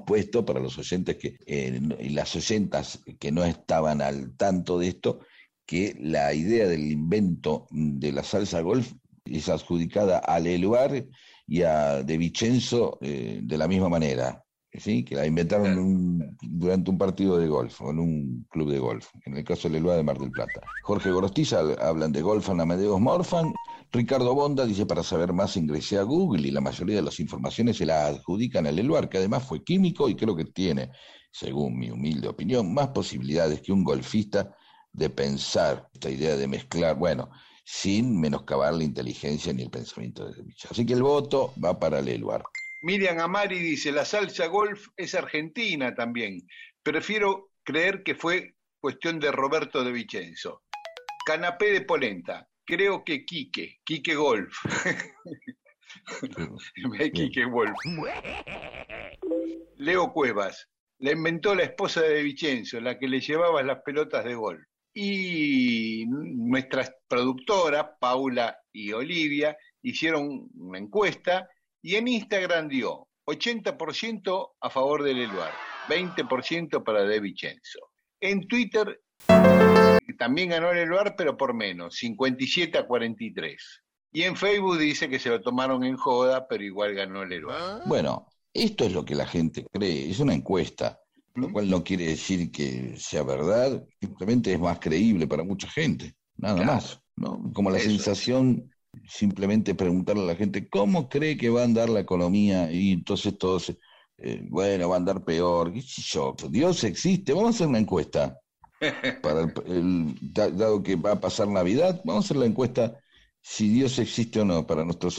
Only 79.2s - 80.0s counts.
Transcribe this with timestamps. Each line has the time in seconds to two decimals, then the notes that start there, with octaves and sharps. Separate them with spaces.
79.29 G1 F#2 F#3 A3 E5
79.44 C5
79.60 A4
79.76 A4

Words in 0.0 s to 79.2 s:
puesto para los oyentes que, eh, y las oyentas que no estaban al tanto de esto, que la idea del invento de la salsa golf es adjudicada a Leluar y a De Vicenzo eh, de la misma manera. ¿Sí? que la inventaron un- durante un partido de golf o en un club de golf, en el caso de Leloa de Mar del Plata. Jorge Gorostiza hablan de golf en Amadeus Morfan. Ricardo Bonda dice para saber más ingresé a Google y la mayoría de las informaciones se las adjudican a Leluar, que además fue químico y creo que tiene, según mi humilde opinión, más posibilidades que un golfista de pensar esta idea de mezclar, bueno, sin menoscabar la inteligencia ni el pensamiento de bicho. Así que el voto va para Leluar. Miriam Amari dice, la salsa golf es argentina también. Prefiero creer que fue cuestión de Roberto de Vicenzo. Canapé de polenta. Creo que Quique, Quique Golf. Quique Golf. Leo Cuevas. la inventó la esposa de Vicenzo, la que le llevaba las pelotas de gol. Y nuestras productoras, Paula y Olivia, hicieron una encuesta y en Instagram dio 80% a favor del Eluar, 20% para De Vicenzo. En Twitter